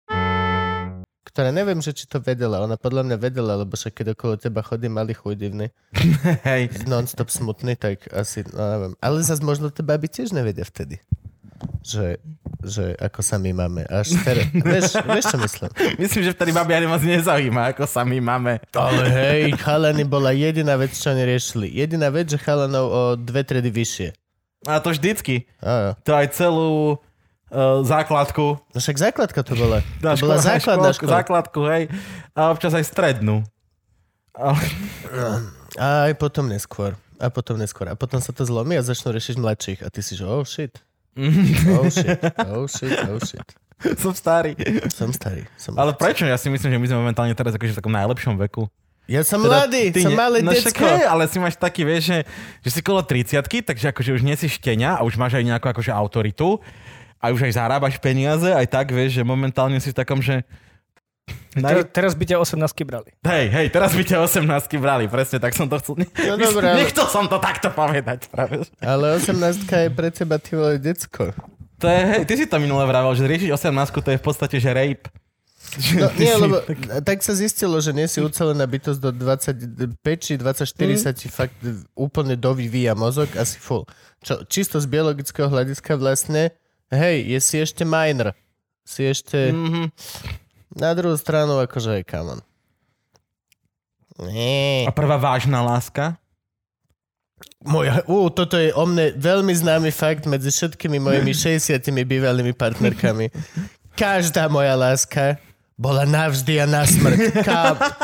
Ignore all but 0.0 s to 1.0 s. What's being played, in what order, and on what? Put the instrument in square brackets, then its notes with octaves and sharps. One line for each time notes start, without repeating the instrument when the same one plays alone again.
[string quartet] F#2 [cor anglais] A4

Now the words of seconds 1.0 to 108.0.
ktorá neviem, že či to vedela. Ona podľa mňa vedela, lebo však keď okolo teba chodí malý chuj divný, Hej. non-stop smutný, tak asi, no neviem. Ale zase možno tie baby tiež nevedia vtedy. Že, že ako sa my máme. Až teraz, vieš, vieš, čo myslím? Myslím, že vtedy babi ani moc nezaujíma, ako sa my máme. Ale hej, chalany bola jediná vec, čo oni riešili. Jediná vec, že chalanov o dve tredy vyššie. A to vždycky. Á, To aj celú uh, základku. No však základka to bola. To bola škola- základná školku, škola. Základku, hej. A občas aj strednú. Ale, A aj potom neskôr. A potom neskôr. A potom sa to zlomí a začnú riešiť mladších. A ty si, že oh shit. Oh shit. Oh shit. Oh shit. som starý. Som starý. Som Ale prečo? Ja si myslím, že my sme momentálne teraz akože v takom najlepšom veku. Ja som Teda mladý, ty som ne- malé no však decko. hej, ale si máš taký, vieš, že, že si kolo 30 takže akože už nie si štenia a už máš aj nejakú akože autoritu a už aj zarábaš peniaze, aj tak, vieš, že momentálne si v takom, že Te- teraz by ťa 18 brali. Hej, hej, teraz by ťa 18 brali, presne, tak som to chcel. No dobré, ale- Nechcel som to takto povedať práve. Ale 18 je pre teba ty vole decko. To je, hej, ty si to minule vravel, že riešiť 18 to je v podstate, že rape. No nie, si- lebo tak sa zistilo, že nie si ucelená bytosť do 25 či 24 sa ti fakt úplne dovyvíja mozog, asi full. Čo, čisto z biologického hľadiska vlastne, hej, je si ešte minor. Si ešte... Mhm. Na druhú stranu, akože, come on. Nie. A prvá vážna láska? Moja, ú, toto je o mne veľmi známy fakt medzi všetkými mojimi 60 bývalými partnerkami. Každá moja láska bola navždy a na smrť. Káp.